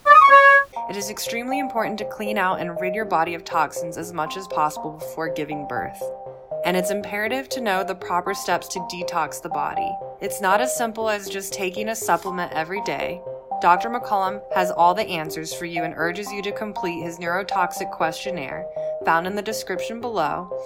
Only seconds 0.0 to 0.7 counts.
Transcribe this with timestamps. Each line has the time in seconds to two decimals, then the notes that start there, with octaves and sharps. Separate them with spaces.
0.06 D5
0.14 D#6
0.22 C#6
0.30 C#5